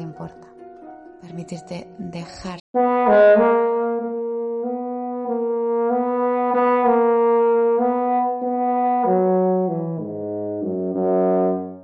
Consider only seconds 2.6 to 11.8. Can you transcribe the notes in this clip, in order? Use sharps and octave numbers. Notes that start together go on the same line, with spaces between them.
B3
G#3
A#3
A#3
B3
A#3
B3
B3
A#3
B3
B3
F#3
E3
G#2
F#2
F#2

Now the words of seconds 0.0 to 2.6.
importa. Permitirte dejar